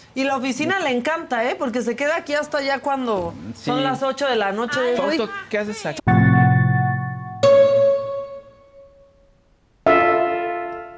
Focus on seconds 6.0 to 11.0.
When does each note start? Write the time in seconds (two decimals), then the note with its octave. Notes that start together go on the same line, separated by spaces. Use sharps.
6.07 A2 C3 F3 F#5 C#6 A6
7.43 C#5
9.87 F4 A4 E5